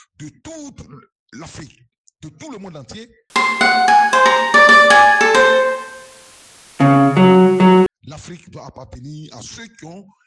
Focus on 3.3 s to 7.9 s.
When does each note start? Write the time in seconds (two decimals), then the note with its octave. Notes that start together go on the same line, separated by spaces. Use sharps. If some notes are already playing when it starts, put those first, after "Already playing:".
3.36 C6
3.61 F#5
3.88 G#5
4.13 C5
4.26 A#5
4.54 D5
4.69 D5
4.90 G#5
5.21 A4
5.35 C5
6.80 C#3
7.17 F#3
7.60 F#3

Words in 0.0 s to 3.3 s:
de toute l'Afrique, de tout le monde entier,